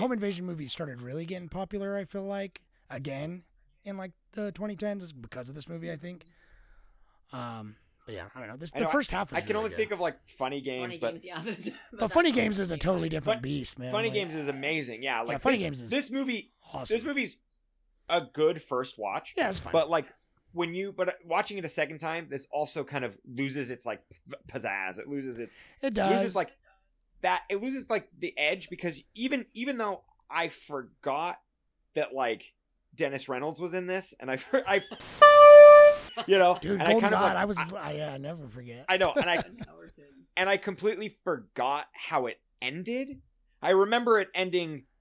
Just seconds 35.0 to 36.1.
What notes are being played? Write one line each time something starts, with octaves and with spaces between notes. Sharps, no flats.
D5